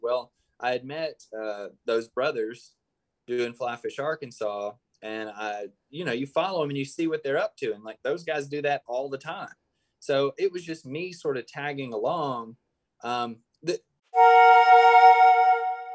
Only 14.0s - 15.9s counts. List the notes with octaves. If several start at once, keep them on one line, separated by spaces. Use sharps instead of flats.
A#4 F#5